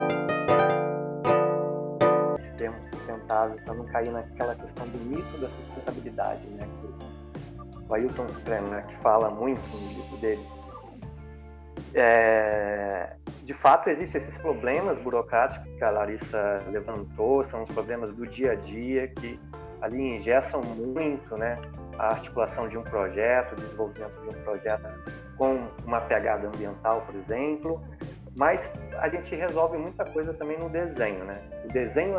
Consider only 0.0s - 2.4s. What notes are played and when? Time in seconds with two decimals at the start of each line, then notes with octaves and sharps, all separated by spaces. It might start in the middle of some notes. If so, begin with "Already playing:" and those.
Already playing: D3 F3 B3 G5
0.10 F5
0.29 D#5
0.48 D3 F3 B3 F5
0.59 G5
0.69 F5
1.25 D3 F3 B3
2.01 D3 F3 B3